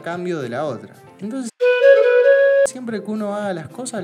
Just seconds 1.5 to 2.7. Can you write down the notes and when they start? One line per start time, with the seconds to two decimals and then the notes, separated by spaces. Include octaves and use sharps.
1.60 B4
1.82 C#5
1.95 A4
2.01 B4
2.23 C#5